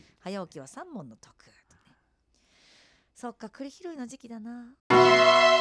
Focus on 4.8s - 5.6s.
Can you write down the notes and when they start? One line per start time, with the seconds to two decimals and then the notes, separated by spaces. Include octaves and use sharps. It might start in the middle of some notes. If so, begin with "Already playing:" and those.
4.90 B2 B3 E5 C6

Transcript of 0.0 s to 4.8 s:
早起きは三問の得とね。そっか栗拾いの時期だな。